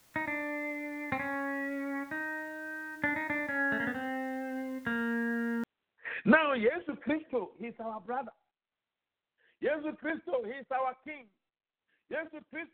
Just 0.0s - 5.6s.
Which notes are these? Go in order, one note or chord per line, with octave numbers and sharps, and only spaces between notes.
D#4
D4
C4
C#4
D#4
D4
D#4
D4
C#4
A3
A#3
B3
C4
A#3